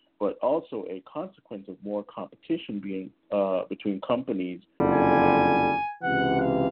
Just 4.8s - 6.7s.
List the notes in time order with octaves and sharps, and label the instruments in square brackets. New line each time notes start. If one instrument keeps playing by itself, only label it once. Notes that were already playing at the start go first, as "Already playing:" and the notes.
Already playing: [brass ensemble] F#1 F2 D3 G3
G#5
C#2 C3 E3 F#5
F5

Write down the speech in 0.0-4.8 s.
but also a consequence of more competition being uh, between companies